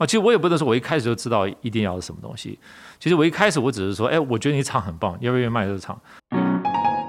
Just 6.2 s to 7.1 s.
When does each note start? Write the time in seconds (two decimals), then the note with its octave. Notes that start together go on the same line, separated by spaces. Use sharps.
6.32 B2 F#3 C#4
6.65 G#5
6.74 A#5
6.85 G#5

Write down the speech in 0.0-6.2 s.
其实我也不能说我一开始就知道一定要是什么东西。其实我一开始我只是说，哎，我觉得你厂很棒，要不要卖这个厂？